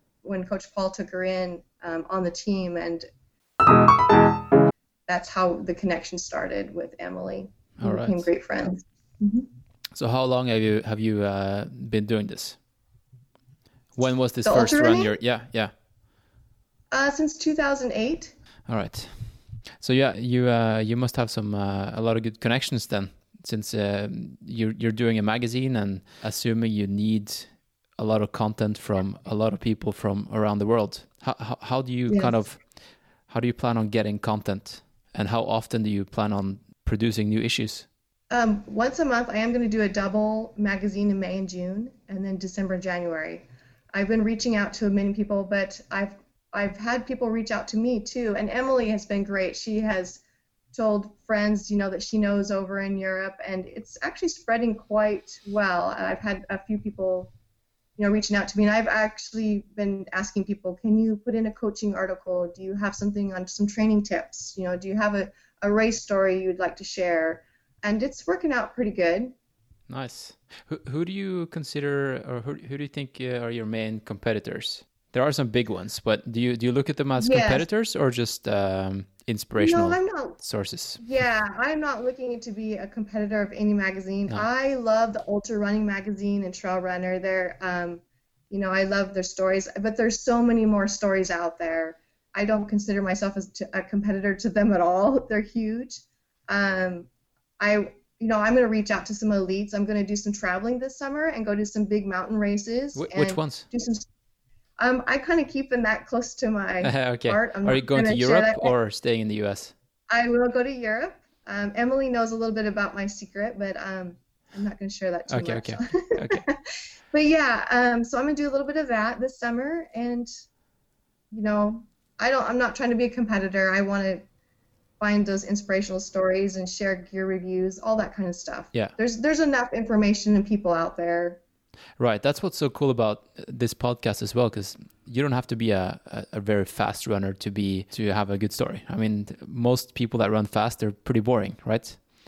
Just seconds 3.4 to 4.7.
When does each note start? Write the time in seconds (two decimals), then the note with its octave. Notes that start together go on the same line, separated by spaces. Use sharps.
3.60 E6
3.67 E2 B2 G#3 D#6
3.88 C#6
3.99 B5
4.09 E2 B2 G#3 A5
4.52 C#3 E3 G#3